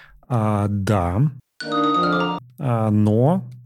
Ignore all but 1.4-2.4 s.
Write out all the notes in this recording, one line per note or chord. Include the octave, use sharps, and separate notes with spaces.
D#3 A#3 D4 F#6
D#6
D#6
F2 D3 F3 D#6
F6
D6
A#5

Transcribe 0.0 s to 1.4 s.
А, да,